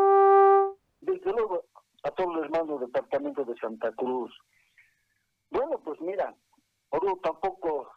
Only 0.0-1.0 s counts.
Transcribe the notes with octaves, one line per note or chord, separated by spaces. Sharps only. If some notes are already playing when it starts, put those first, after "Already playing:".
Already playing: G4